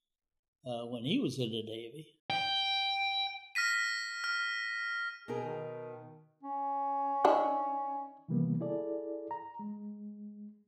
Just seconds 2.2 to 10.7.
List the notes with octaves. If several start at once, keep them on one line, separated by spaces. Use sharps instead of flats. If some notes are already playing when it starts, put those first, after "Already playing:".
G5
F6 A#6 B6 D#7
F6
B2 D#4 G#4 A#4
D#3
C#4
D#3 D4 E4
C3 D#3 E3 G3 A#3 B3
E4 G#4 A4 D5
A#5
G#3